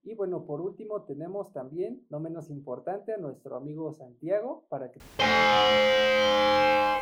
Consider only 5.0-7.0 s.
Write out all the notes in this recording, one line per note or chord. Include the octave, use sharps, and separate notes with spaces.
C5 G#5